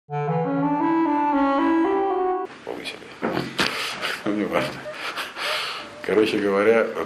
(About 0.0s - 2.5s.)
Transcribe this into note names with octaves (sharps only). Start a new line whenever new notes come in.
D3
E3
C#4
D4
E4
D4
C#4
E4
G4
F#4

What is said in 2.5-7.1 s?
повысили. Ну, не важно. Короче говоря,